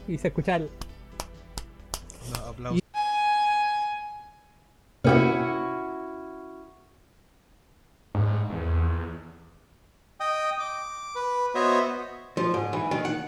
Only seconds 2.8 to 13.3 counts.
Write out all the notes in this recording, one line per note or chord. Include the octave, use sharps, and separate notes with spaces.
G#5
C3 A#3 C#4 E4 F#4 G4
G#2
E2
D#5 G5 D#6
D6
B4
B3 F#4 C5 C#5 D#5 E5
F3
G#2
E3
D#3
F#5